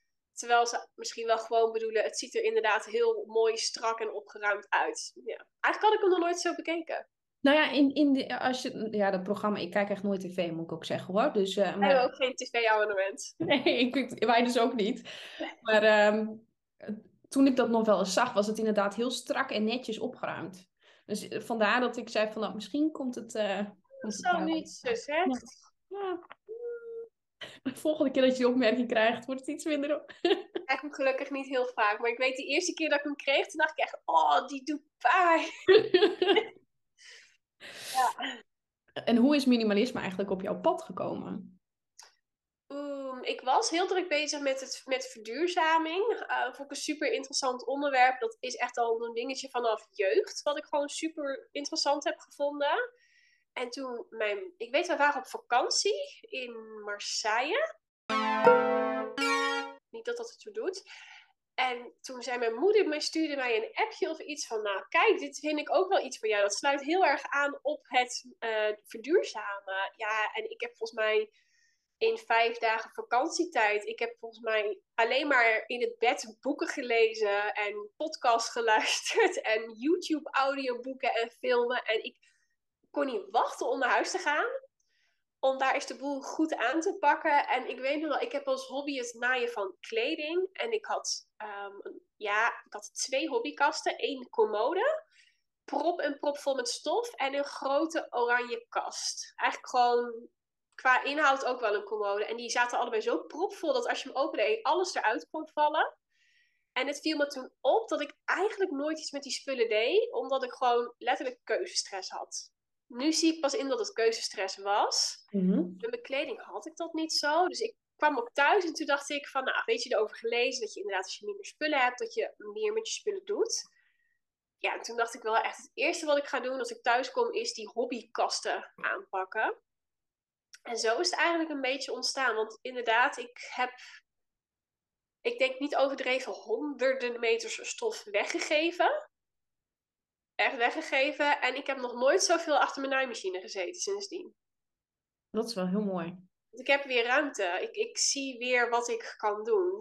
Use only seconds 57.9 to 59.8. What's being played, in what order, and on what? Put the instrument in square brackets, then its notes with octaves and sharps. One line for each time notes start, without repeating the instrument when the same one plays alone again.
[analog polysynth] A3 C4
[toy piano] B4 A#5
[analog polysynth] C#4 A#4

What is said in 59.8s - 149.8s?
Niet dat dat het toe doet. En toen zei mijn moeder, mij stuurde mij een appje of iets van, nou kijk, dit vind ik ook wel iets voor jou. Dat sluit heel erg aan op het uh, verduurzamen. Ja, en ik heb volgens mij in vijf dagen vakantietijd, ik heb volgens mij alleen maar in het bed boeken gelezen en podcasts geluisterd en YouTube audioboeken en filmen. En ik kon niet wachten om naar huis te gaan om daar eens de boel goed aan te pakken. En ik weet nog wel, ik heb als hobby het naaien van kleding. En ik had, um, ja, ik had twee hobbykasten. één commode, prop en prop vol met stof. En een grote oranje kast. Eigenlijk gewoon qua inhoud ook wel een commode. En die zaten allebei zo propvol dat als je hem opende, alles eruit kon vallen. En het viel me toen op dat ik eigenlijk nooit iets met die spullen deed, omdat ik gewoon letterlijk keuzestress had. Nu zie ik pas in dat het keuzestress was. Mhm. Met mijn kleding had ik dat niet zo. Dus ik kwam ook thuis en toen dacht ik van, nou, weet je erover gelezen dat je inderdaad als je minder spullen hebt, dat je meer met je spullen doet. Ja, en toen dacht ik wel echt, het eerste wat ik ga doen als ik thuis kom, is die hobbykasten aanpakken. En zo is het eigenlijk een beetje ontstaan. Want inderdaad, ik heb, ik denk niet overdreven, honderden meters stof weggegeven. Echt weggegeven. En ik heb nog nooit zoveel achter mijn naaimachine gezeten sindsdien. Dat is wel heel mooi. Ik heb weer ruimte. Ik, ik zie weer wat ik kan doen.